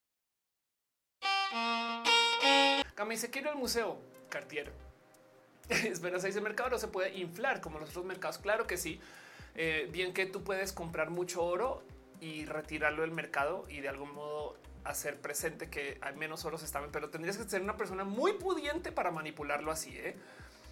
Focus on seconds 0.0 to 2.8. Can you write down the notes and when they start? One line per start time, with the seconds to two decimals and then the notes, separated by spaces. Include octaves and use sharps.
1.22 G4
1.53 A#3
2.05 A#4
2.40 C#4 A#4